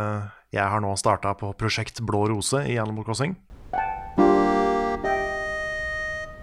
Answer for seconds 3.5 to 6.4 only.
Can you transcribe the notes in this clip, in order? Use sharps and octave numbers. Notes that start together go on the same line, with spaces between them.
F#5 G5 A5
G3 A#3 D4 F4 G4
G4 D#5 E5 G5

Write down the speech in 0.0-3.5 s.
jeg har nå starta på prosjekt Blå rose i Animal Crossing.